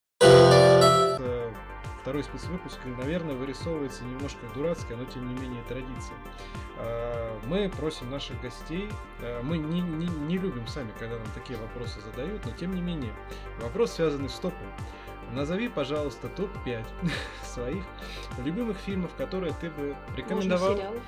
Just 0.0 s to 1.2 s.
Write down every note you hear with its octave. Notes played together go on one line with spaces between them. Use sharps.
F2 C3 F3 B4
D5
E5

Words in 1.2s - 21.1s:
а, второй спецвыпуск, наверное, вырисовывается немножко дурацкая, но тем не менее традиция. А, мы просим наших гостей, а, мы не, не, не любим сами, когда нам такие вопросы задают, но тем не менее, вопрос связанный с топом. Назови, пожалуйста, топ-5 своих любимых фильмов, которые ты бы рекомендовал. Можно